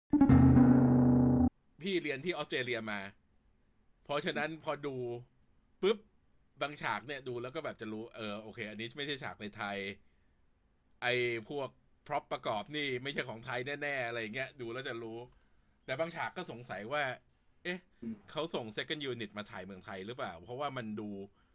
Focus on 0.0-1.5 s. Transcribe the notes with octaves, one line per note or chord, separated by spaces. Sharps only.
D4
C#4
E2 C3 A#3 C4
B3 C#4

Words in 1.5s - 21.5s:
พี่เรียนที่ออสเตรเลียมาเพราะฉะนั้นพอดูปุ๊บบางฉากเนี่ยดูแล้วก็แบบจะรู้ เออโอเค อันนี้ไม่ใช่ฉากในไทยไอ้พวกพร็อพประกอบนี่ไม่ใช่ของไทยแน่ๆอะไรอย่างเงี้ยดูแล้วจะรู้แต่บางฉากก็สงสัยว่า เอ๊ะอืมเขาส่ง second unit มาถ่ายเมืองไทยหรือเปล่า เพราะว่ามันดู